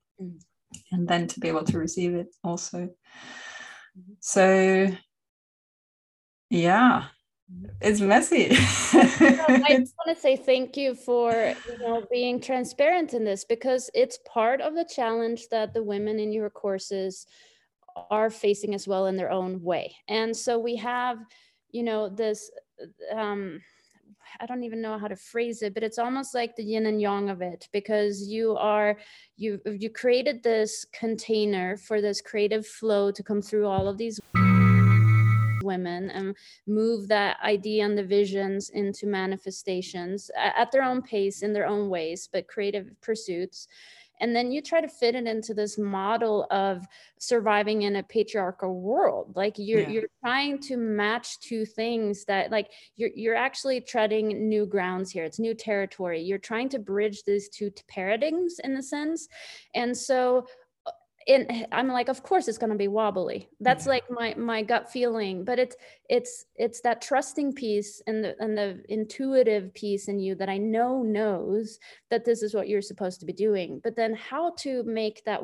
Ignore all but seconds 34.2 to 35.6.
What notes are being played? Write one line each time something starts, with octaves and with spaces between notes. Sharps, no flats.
A2 F#3 D#6 E6 B6 C#7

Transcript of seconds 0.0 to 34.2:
Mm and then to be able to receive it also. So, yeah, it's messy. I just want to say thank you for you know being transparent in this because it's part of the challenge that the women in your courses are facing as well in their own way. And so we have, you know, this um I don't even know how to phrase it, but it's almost like the yin and yang of it because you are you you created this container for this creative flow to come through all of these